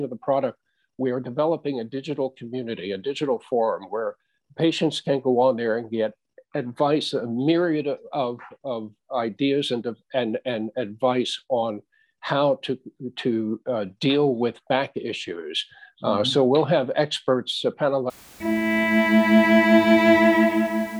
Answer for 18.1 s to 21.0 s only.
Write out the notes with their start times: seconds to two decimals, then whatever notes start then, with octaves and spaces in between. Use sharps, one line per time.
18.43 A3 E4